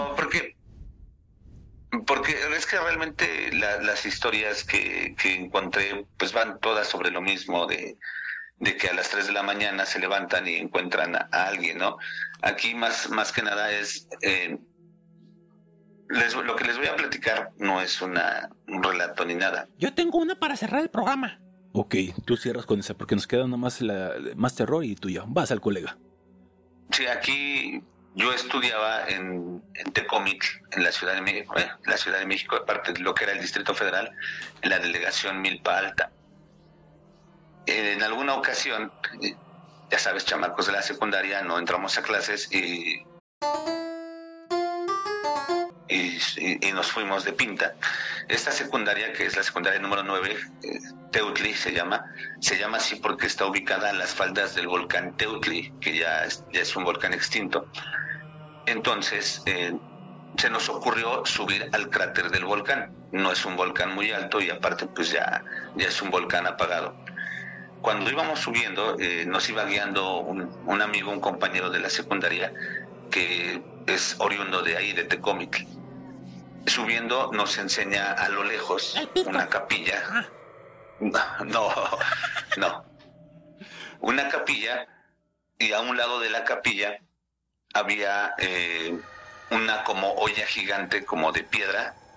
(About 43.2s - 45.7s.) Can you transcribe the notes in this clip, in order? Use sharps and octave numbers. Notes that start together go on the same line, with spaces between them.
D4
D#4
E4
F4
G4
G#4
D4
C#4
F4